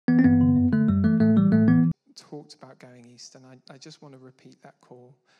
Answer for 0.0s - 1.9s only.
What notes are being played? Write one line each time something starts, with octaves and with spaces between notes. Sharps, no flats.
E3 B3
C4
G2 B3
D3
F#2
D3 A3
F#2 G3
E3 A3
A2 A3
E3 G3
A2 A3
E3 B3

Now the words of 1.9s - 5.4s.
talked about going east, and I, I just want to repeat that call